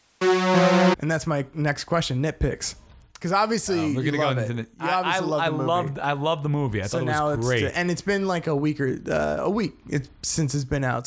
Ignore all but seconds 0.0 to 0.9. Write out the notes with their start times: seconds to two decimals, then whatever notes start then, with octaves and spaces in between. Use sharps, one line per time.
0.21 F#3
0.54 F3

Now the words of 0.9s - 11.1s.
and that's my next question: nitpicks. Because obviously, Uh, We're gonna go into it. the. I, I, love I the movie. loved. I loved the movie. I So thought it now was it's great. and it's been like a week or uh, a week it, since it's been out.